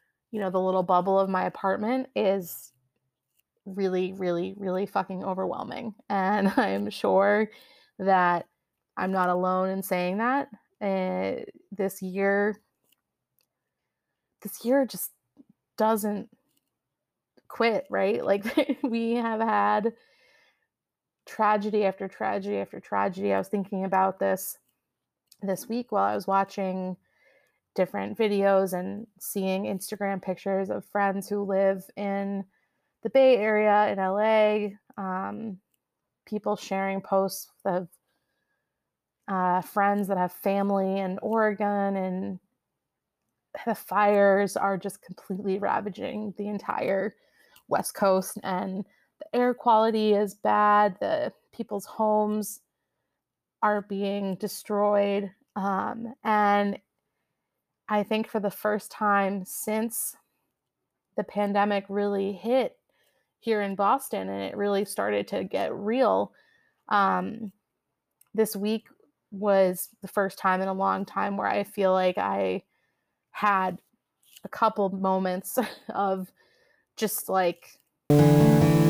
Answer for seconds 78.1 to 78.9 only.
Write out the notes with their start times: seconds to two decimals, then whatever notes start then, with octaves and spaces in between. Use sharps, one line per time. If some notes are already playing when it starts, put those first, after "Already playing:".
Already playing: D3
78.19 E3
78.40 A3
78.61 E3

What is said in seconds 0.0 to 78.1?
you know the little bubble of my apartment is really really really fucking overwhelming. And i'm sure that i'm not alone in saying that. Uh, this year this year just doesn't quit, right? Like we have had tragedy after tragedy after tragedy. I was thinking about this this week while I was watching different videos and seeing Instagram pictures of friends who live in the Bay Area in LA, um, people sharing posts of uh, friends that have family in Oregon and the fires are just completely ravaging the entire West Coast, and the air quality is bad. The people's homes are being destroyed. Um, and I think for the first time since the pandemic really hit here in Boston and it really started to get real, um, this week was the first time in a long time where I feel like I had a couple moments of just like